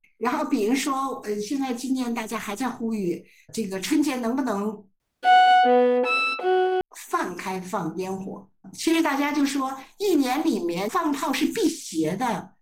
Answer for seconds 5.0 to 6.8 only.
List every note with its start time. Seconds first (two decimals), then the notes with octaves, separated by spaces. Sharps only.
5.25 F#5
5.65 B3
6.07 E6
6.42 F#4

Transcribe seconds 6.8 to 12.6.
放开放烟火？其实大家就说，一年里面放炮是辟邪的。